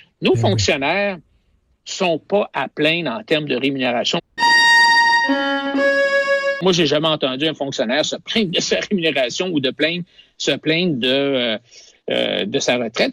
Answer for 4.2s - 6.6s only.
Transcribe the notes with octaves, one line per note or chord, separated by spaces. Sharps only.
A#5
C#4
C#5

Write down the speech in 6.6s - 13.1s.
Moi, j'ai jamais entendu un fonctionnaire se plaindre de sa rémunération ou de plaindre, se plaindre de, euh, euh, de sa retraite.